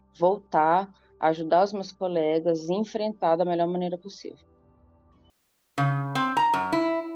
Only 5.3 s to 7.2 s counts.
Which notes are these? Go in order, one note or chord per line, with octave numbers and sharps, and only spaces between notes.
C#3
C4
A#5
F#2
E4